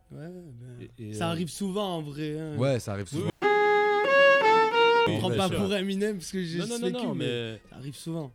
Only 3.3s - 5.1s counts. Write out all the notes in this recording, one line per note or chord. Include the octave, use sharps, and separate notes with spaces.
G#4
C#5
A4
A#4